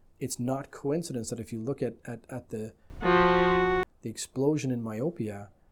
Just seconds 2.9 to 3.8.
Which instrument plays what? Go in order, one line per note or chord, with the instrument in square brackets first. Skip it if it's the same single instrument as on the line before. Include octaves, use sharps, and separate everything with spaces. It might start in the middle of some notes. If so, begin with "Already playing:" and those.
[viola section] F3 [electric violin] F#4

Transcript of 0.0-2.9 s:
it's not coincidence that if you look at, at, at the,